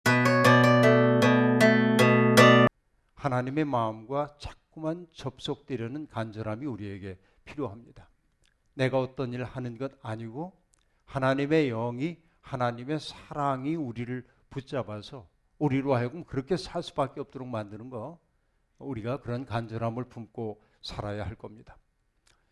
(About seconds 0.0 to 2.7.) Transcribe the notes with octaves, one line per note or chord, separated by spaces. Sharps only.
B2 B4
C#5
B2 D5
D5
A3
B2
A3
B2
B2 D5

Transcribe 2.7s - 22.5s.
하나님의 마음과 자꾸만 접속되려는 간절함이 우리에게 필요합니다. 내가 어떤 일을 하는 것 아니고 하나님의 영이 하나님의 사랑이 우리를 붙잡아서 우리로 하여금 그렇게 살 수밖에 없도록 만드는 거 우리가 그런 간절함을 품고 살아야 할 겁니다.